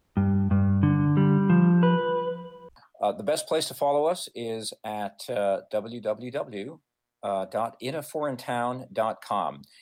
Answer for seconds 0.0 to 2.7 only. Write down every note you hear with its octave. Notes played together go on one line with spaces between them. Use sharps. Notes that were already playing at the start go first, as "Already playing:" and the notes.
G2
G2
D3
G3
F3
B4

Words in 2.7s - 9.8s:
Uh, the best place to follow us is at uh, www.inaforeigntown.com.